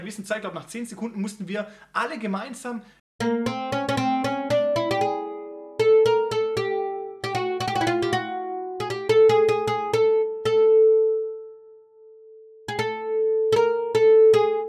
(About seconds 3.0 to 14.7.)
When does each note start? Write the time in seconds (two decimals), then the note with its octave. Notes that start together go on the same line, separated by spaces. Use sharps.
3.20 A#3
3.46 C4
3.72 C#4
3.89 C#4
3.97 C4
4.24 C#4
4.50 D4
4.76 E4
4.91 G4
5.01 G#4
5.80 A4
6.06 A#4
6.31 A4
6.57 G4
7.24 G4
7.35 F#4
7.60 F#4
7.68 G4
7.76 F#4
7.81 E4
7.87 F4
8.02 G4
8.13 F#4
8.80 G#4
8.90 G4
9.09 A4
9.29 G#4
9.49 G#4
9.67 G#4
9.94 A4
10.45 A4
12.68 G#4
12.79 A4
13.52 A4
13.56 A#4
13.95 A4
14.34 G#4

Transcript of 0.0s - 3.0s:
gewissen Zeit, glaube nach 10 Sekunden, mussten wir alle gemeinsam